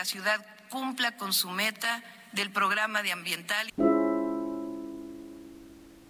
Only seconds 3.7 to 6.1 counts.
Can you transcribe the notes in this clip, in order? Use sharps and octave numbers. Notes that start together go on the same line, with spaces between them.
G#3 C#4 E4 F4 C5 E5